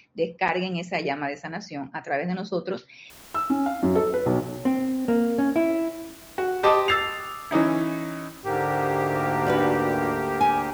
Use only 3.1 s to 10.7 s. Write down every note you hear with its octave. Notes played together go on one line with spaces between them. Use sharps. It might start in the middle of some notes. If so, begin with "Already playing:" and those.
E6
C#4
F5
F#2
A4
B4
B1
C4
A#3
C#4
E4
F#4
G4 C5 D#5 A5 D6 D#6
E6 A6 C7 F7
E3 C#4 D#4 E4
D2 G#2 A#3 G4
D4 F#4 B4
G#5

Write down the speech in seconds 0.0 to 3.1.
descarguen esa llama de sanación a través de nosotros